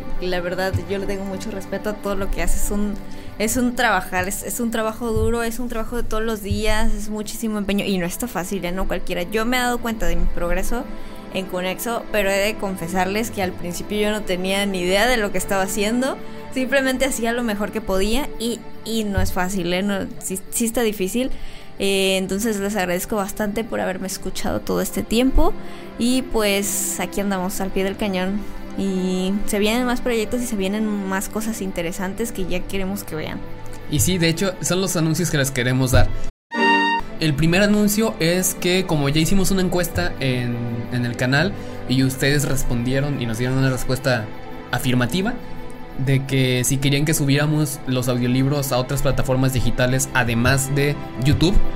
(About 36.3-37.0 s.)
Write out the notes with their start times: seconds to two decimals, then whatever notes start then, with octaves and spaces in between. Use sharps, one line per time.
36.54 G3 A#3 D4 A#5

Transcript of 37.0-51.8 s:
El primer anuncio es que como ya hicimos una encuesta en, en el canal y ustedes respondieron y nos dieron una respuesta afirmativa, de que si querían que subiéramos los audiolibros a otras plataformas digitales además de YouTube,